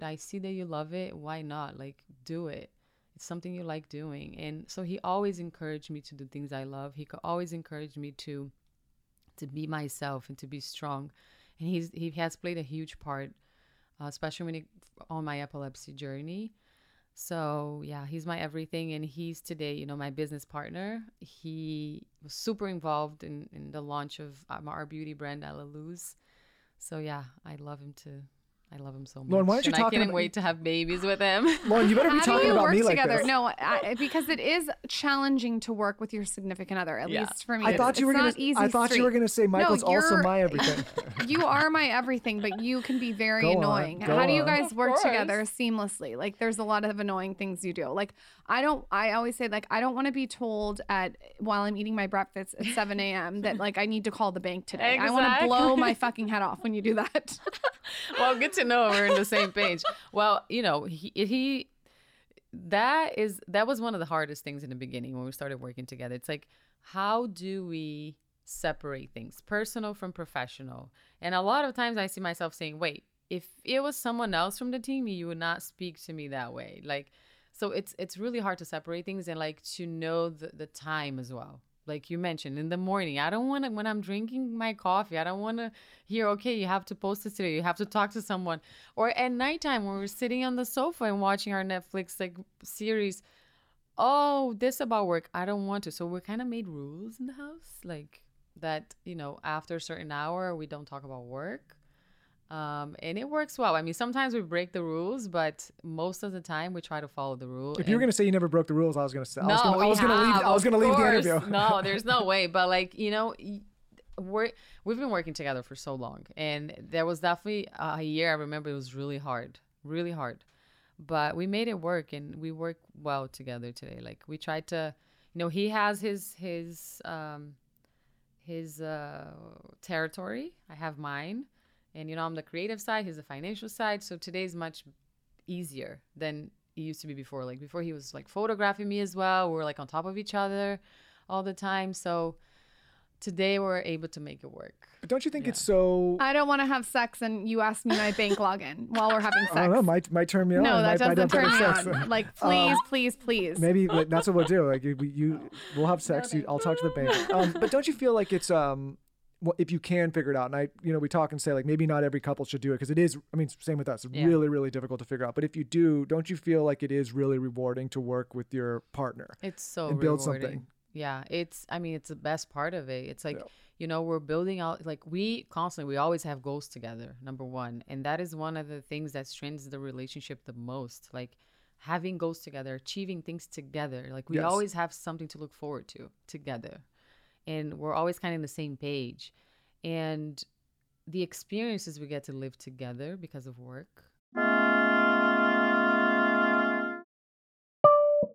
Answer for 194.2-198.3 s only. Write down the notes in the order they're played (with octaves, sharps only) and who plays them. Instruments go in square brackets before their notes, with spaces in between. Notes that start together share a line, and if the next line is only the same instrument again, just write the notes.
[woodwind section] G#3 A3 B3 C#4 F4
[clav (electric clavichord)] D5